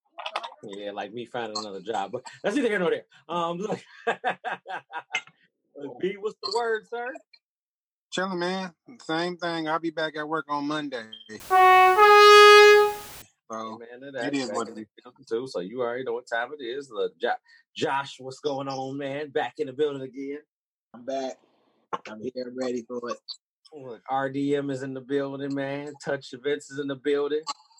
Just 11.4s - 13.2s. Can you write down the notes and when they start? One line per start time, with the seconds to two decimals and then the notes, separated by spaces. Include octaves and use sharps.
11.52 F#4
11.98 G#4